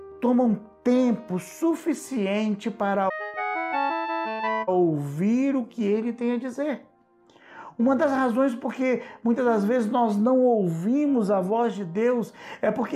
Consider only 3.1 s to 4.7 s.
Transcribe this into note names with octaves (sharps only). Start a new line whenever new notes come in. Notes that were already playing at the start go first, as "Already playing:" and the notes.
Already playing: D#5
G#4
G#4 F#5
E4
C#4 A5
E4
E4
A3
A3 B5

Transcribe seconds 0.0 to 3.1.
tomam tempo suficiente para